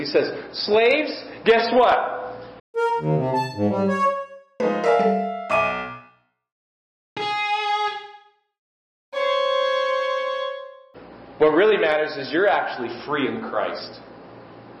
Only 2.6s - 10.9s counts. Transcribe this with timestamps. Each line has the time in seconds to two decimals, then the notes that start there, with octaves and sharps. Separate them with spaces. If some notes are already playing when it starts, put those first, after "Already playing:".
2.77 A#4
2.97 D#2
3.15 C3
3.34 A5
3.54 G#2
3.68 G3
3.88 C#5
4.60 F3 G#3 A3 D#4 B4
4.84 A#4 D5 E5 F5 G#5 E6
4.99 G3 A4
5.50 B1 D#5 E5 G#5 D6 D#7
7.17 G#4
9.13 C5 C#5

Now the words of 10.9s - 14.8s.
What really matters is you're actually free in Christ.